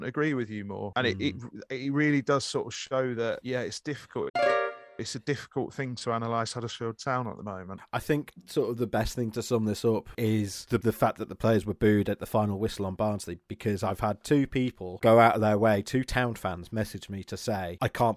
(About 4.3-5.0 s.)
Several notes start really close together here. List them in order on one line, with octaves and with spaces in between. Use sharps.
F5 D5 C#5 G4 A#4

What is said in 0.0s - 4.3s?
agree with you more. And it, it, hmm. it really does sort of show that, yeah, it's difficult.